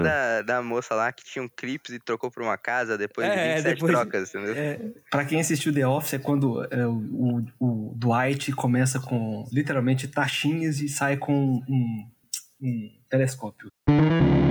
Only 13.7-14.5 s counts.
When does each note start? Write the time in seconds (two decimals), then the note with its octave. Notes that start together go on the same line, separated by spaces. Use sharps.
13.88 D3
13.99 D#3
14.10 E3
14.20 D2 C#3 F3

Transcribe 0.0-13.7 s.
da, da moça lá que tinha um clips e trocou por uma casa depois de É, 27 depois de- trocas, entendeu? É, pra quem assistiu The Office é quando é, o, o, o Dwight começa com literalmente taxinhas e sai com um, um telescópio.